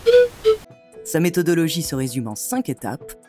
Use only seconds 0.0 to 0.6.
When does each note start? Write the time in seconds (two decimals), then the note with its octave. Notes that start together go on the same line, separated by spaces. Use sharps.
0.06 A#4
0.11 B4
0.45 A4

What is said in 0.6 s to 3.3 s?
Sa méthodologie se résume en cinq étapes